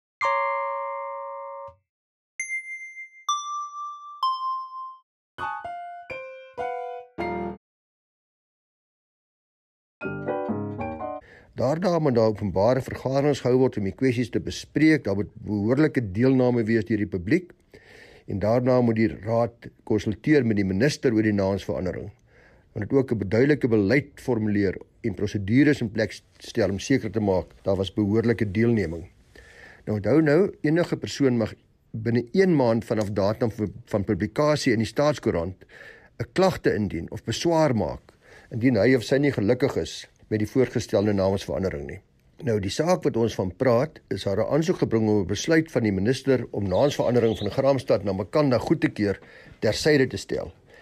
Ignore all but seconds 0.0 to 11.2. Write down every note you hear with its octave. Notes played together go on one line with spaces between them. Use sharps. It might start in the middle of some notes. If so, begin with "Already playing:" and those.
C#5 A#5 C6 D6 C7
C7
D6
C6
G#5 A5 C#6 D#6 F#6
F5
C5 D7
B4 F5 F#5
D#1 F3 G3 F5 A#5 C7
G1 G3 D4 D5 F6 D#7
D4 F#4 B4 G5
G#2 C#3
D#2 C#5 G5 D7
D4 D#5 F#5 C6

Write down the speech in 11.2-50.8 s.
Daarna moet daar openbare vergaderings gehou word om die kwessies te bespreek. Daar moet behoorlike deelname wees deur die publiek. En daarna moet die raad konsulteer met die minister oor die naamsverandering. Want dit ook 'n beduidelike beleid formuleer en prosedures in plek stel om seker te maak daar was behoorlike deelneming. Nou onthou nou, enige persoon mag binne 1 maand vanaf datum van publikasie in die staatskoerant 'n klagte indien of beswaar maak indien hy of sy nie gelukkig is met die voorgestelde naamsverandering nie. Nou die saak wat ons van praat, is haar aansoek gebring om 'n besluit van die minister om naamsverandering van Graamsstad na Makanda goed te keer tersyde te stel.